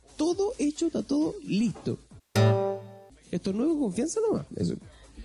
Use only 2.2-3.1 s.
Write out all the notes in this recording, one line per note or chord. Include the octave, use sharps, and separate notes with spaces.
A2 G3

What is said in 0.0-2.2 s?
todo hecho, está todo listo.